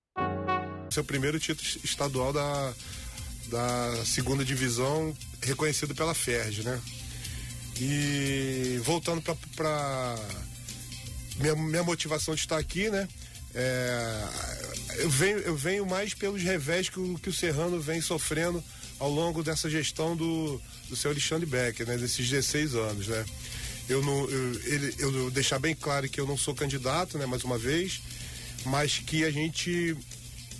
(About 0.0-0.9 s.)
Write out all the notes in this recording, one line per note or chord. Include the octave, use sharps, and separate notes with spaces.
F#2 D#3 G#3 C#4 F#4
F#4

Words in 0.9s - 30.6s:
seu primeiro título estadual da, da segunda divisão, reconhecido pela FERJ, né? E voltando para minha, minha motivação de estar aqui, né? É, eu, venho, eu venho mais pelos revés que o, que o Serrano vem sofrendo ao longo dessa gestão do, do seu Alexandre Becker, né? Desses 16 anos, né? Eu não, eu, ele, eu deixar bem claro que eu não sou candidato, né? Mais uma vez, mas que a gente,